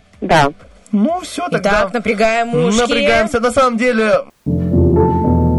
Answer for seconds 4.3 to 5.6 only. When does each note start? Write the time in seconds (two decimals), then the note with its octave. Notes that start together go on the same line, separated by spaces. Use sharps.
4.46 F1
4.72 E2 C3 F3 A3
4.96 F1 A4
5.21 E2 B2 A3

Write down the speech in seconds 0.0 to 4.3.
Да. Ну, все, тогда... Итак, напрягаем ушки. Напрягаемся. На самом деле,